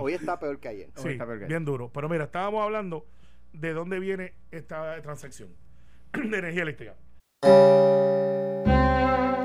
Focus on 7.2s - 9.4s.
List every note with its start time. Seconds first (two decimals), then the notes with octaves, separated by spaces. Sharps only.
7.43 C#3 G3
8.66 C#2 C4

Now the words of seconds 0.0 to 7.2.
Hoy está peor que ayer. Sí, está peor que bien duro. Pero mira, estábamos hablando de dónde viene esta transacción de energía eléctrica.